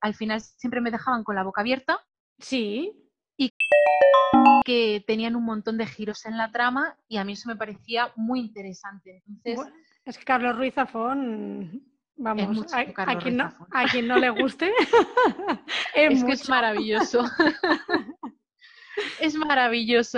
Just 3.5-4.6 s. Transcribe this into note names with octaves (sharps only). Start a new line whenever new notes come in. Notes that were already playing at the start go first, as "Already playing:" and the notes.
E7
D5
F#5
C#5
C6
B3
G#5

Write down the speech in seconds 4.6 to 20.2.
que tenían un montón de giros en la trama y a mí eso me parecía muy interesante. Entonces, es que Carlos Ruiz Zafón, vamos, a, quien no, a, quien no, le guste, es, que es maravilloso. es maravilloso.